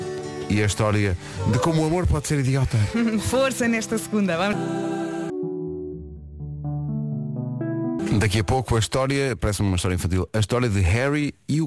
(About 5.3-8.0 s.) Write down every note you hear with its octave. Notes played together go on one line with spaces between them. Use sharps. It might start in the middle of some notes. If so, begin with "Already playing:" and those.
Already playing: D4 F#4
E3
E2
D2
D2
D3
D3
A3
B2
B2
E4
B3